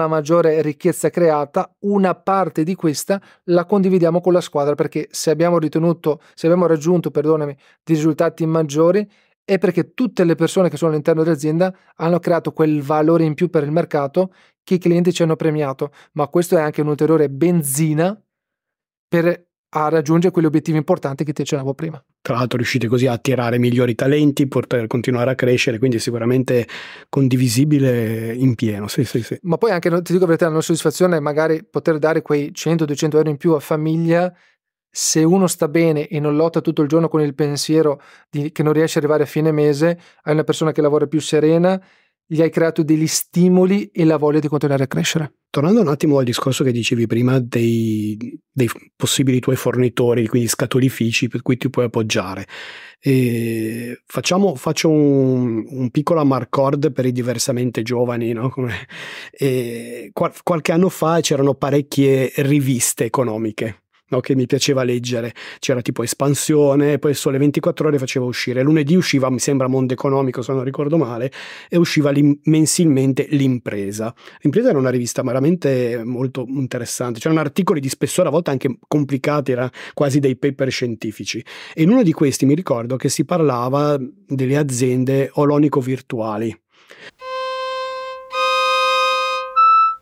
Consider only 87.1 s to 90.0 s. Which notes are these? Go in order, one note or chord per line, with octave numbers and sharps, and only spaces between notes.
C5
C5 D#6
E6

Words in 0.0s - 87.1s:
la maggiore ricchezza creata, una parte di questa la condividiamo con la squadra perché se abbiamo ritenuto, se abbiamo raggiunto, perdonami, risultati maggiori è perché tutte le persone che sono all'interno dell'azienda hanno creato quel valore in più per il mercato che i clienti ci hanno premiato, ma questo è anche un'ulteriore benzina per raggiungere quegli obiettivi importanti che ti accennavo prima. Tra l'altro riuscite così a attirare migliori talenti, poter continuare a crescere, quindi è sicuramente condivisibile in pieno. Sì, sì, sì. Ma poi anche, ti dico per te, la nostra soddisfazione è magari poter dare quei 100-200 euro in più a famiglia se uno sta bene e non lotta tutto il giorno con il pensiero di, che non riesce ad arrivare a fine mese, hai una persona che lavora più serena, gli hai creato degli stimoli e la voglia di continuare a crescere. Tornando un attimo al discorso che dicevi prima dei, dei possibili tuoi fornitori, quindi scatolifici per cui ti puoi appoggiare, facciamo, faccio un, un, piccolo amarcord per i diversamente giovani. No? Come, qual, qualche anno fa c'erano parecchie riviste economiche no, che mi piaceva leggere. C'era tipo Espansione, poi Sole 24 ore faceva uscire. Lunedì usciva, mi sembra, Mondo Economico, se non ricordo male, e usciva mensilmente L'Impresa. L'Impresa era una rivista veramente molto interessante. C'erano articoli di spessore, a volte anche complicati, era quasi dei paper scientifici. E in uno di questi mi ricordo che si parlava delle aziende olonico-virtuali,